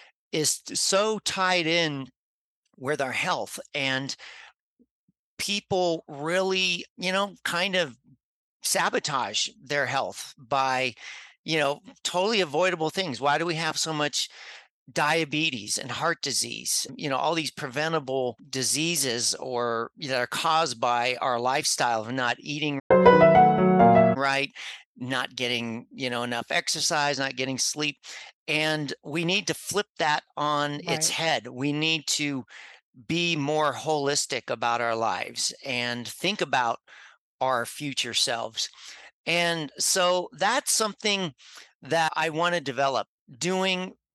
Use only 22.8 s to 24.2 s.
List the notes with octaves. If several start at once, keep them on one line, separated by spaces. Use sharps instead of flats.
F#3 C5
B4
D#3
E5
A3 F#5
F#3
A#2 F5
E5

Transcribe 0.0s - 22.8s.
is so tied in with our health and people really you know kind of sabotage their health by you know totally avoidable things. Why do we have so much diabetes and heart disease, you know, all these preventable diseases or that are caused by our lifestyle of not eating